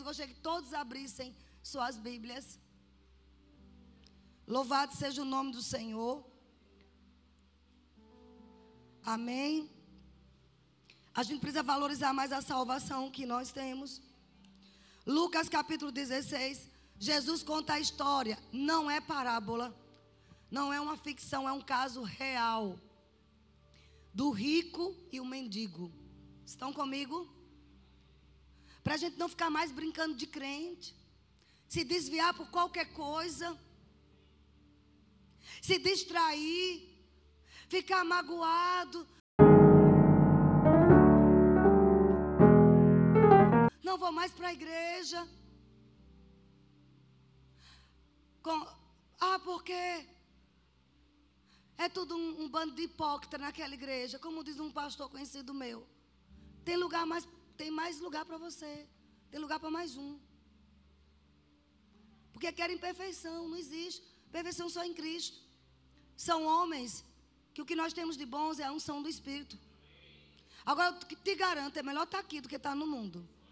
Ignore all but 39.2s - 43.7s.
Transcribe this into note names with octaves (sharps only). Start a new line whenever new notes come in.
G1 F#2 D#3 G#3 G#4
D#4
E4
F4
D2 D3 F#3 A3 F#4
F#4
G3 G4
E2 B2 G#3
A4
G#4
G4
G#3 G#4
A#3 A#4